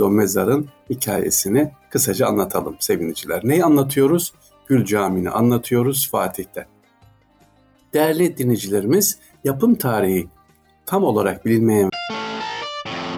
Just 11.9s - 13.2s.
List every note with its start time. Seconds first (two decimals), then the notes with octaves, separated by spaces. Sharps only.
11.94 F5
12.10 A3 C#4
12.40 A#4 A5
12.62 D5
12.86 F2 A2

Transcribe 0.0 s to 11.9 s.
de o mezarın hikayesini kısaca anlatalım sevgiliciler. Neyi anlatıyoruz? Gül Camii'ni anlatıyoruz Fatih'te. Değerli dinleyicilerimiz, yapım tarihi tam olarak bilinmeyen